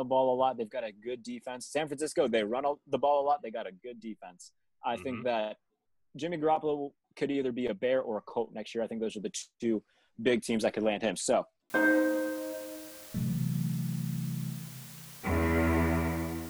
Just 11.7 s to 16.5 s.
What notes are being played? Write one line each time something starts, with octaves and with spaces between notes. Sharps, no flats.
D#4 C5
C3 E3 F#3 A3
E2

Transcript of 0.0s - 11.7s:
ball a lot. They've got a good defense. San Francisco, they run the ball a lot. They got a good defense. I think Mhm. that Jimmy Garoppolo could either be a Bear or a Colt next year. I think those are the two big teams that could land him. So